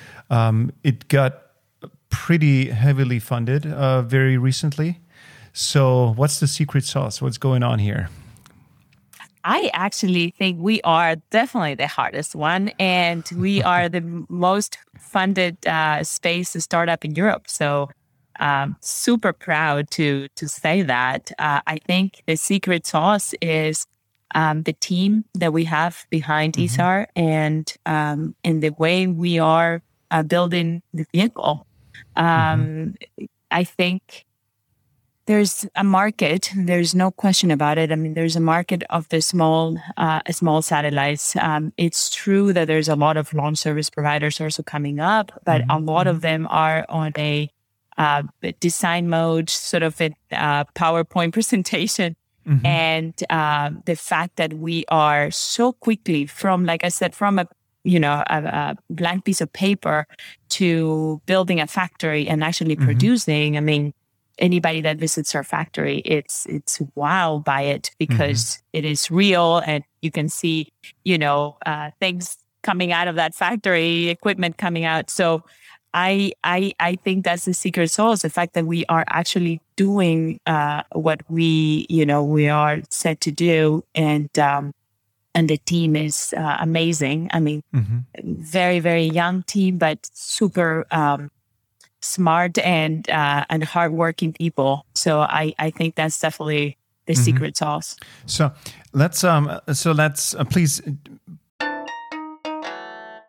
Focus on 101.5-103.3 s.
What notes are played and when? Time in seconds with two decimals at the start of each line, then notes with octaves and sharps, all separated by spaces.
101.60 C3 E3 D4 A5
101.88 A#5
102.12 D#4
102.45 D#4
102.62 E3 F#3 A3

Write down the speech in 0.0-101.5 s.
Um, it got pretty heavily funded uh, very recently. So, what's the secret sauce? What's going on here? I actually think we are definitely the hardest one, and we are the most funded uh, space startup in Europe. So, um, super proud to to say that. Uh, I think the secret sauce is um, the team that we have behind mm-hmm. Isar and um, and the way we are uh, building the vehicle. Um, mm-hmm. I think there's a market. There's no question about it. I mean, there's a market of the small, uh, small satellites. Um, it's true that there's a lot of launch service providers also coming up, but mm-hmm. a lot of them are on a uh, design mode, sort of a uh, PowerPoint presentation. Mm-hmm. And uh, the fact that we are so quickly from, like I said, from a you know, a, a, blank piece of paper to building a factory and actually mm-hmm. producing. I mean, anybody that visits our factory, it's it's wow by it because mm-hmm. it is real and you can see, you know, uh, things coming out of that factory, equipment coming out. So I I I think that's the secret sauce, the fact that we are actually doing uh, what we you know we are set to do, and um, and the team is uh, amazing. I mean, mm-hmm. very very young team, but super um, smart and uh, and hardworking people. So I I think that's definitely the mm-hmm. secret sauce. So let's um so let's uh, please